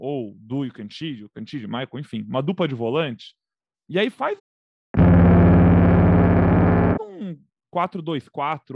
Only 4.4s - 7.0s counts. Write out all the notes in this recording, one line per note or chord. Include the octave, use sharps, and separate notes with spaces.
G#1 F2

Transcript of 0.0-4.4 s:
ou Du e Cantídio, Cantídio e Maicon, enfim, uma dupla de volante. E aí faz